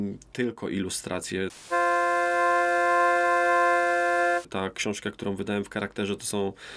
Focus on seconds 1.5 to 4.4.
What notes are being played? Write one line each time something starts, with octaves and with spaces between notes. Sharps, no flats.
F4 C5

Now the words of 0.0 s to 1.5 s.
tylko ilustracje.